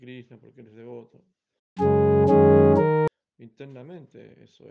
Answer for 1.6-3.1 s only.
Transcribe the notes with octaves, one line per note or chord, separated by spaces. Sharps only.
F#2 C#3 G#3 G#4
F#2 D#3 G#3 C#4 G#4
D#3 A#4